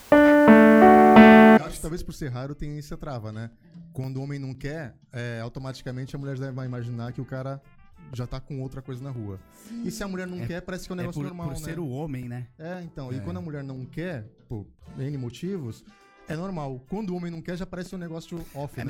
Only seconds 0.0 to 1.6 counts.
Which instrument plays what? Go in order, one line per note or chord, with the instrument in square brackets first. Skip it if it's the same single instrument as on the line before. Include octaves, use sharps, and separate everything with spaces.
[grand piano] D4
A3
F#4
A3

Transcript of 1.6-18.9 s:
eu acho que talvez por ser raro tem essa trava, né? Quando o homem não quer, é, automaticamente a mulher vai imaginar que o cara já tá com outra coisa na rua. E se a mulher não quer, parece que é um É negócio por, normal, por né? ser o homem, né? É, então. E quando a mulher não quer, por N motivos, é normal. Quando o homem não quer, já parece um negócio off, A né?